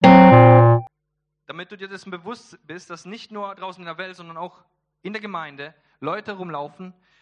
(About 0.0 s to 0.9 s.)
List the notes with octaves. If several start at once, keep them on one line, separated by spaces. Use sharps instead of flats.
F#3 C4
A#2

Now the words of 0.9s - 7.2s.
damit du dir dessen bewusst bist, dass nicht nur draußen in der Welt, sondern auch in der Gemeinde Leute rumlaufen,